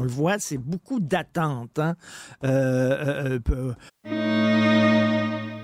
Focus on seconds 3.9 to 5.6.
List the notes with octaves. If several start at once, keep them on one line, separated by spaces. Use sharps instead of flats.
A2 D#4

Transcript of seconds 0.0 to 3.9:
On le voit, c'est beaucoup d'attentes. hein. Euh, euh,